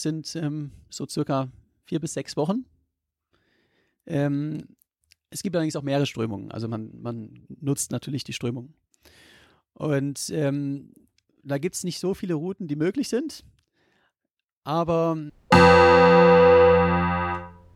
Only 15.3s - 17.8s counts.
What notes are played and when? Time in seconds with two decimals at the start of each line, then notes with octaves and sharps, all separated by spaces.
15.52 F2 B4